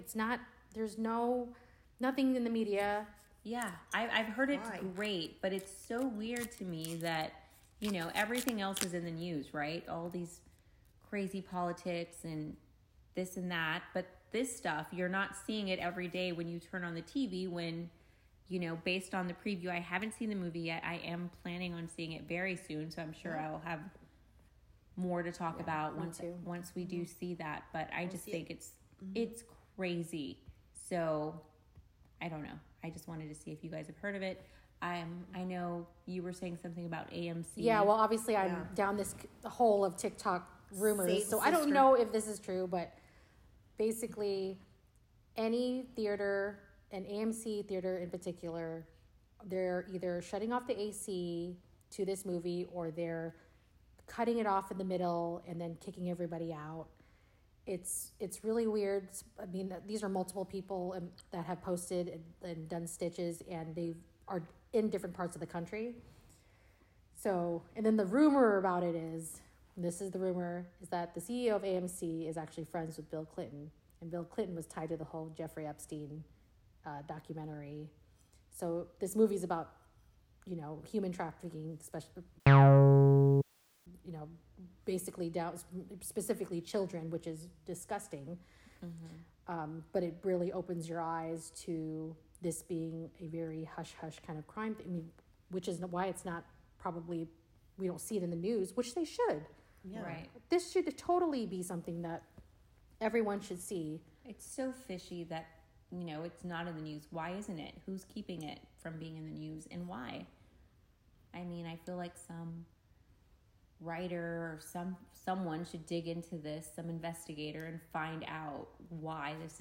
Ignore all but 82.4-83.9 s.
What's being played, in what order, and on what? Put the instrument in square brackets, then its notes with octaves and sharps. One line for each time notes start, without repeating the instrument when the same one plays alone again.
[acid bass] C#3